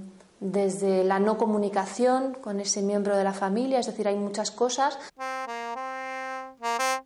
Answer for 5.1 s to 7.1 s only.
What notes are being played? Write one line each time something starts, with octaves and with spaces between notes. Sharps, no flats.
C4
A#3
C4
A#3
C4